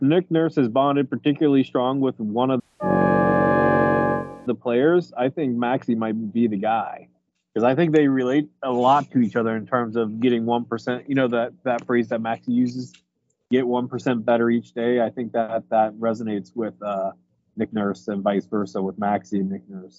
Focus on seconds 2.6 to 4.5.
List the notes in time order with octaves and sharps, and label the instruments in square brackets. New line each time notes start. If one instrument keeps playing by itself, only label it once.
[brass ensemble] F#1 D#3 F#3 C5 D5 G#5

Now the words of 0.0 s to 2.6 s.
Nick Nurse has bonded particularly strong with one of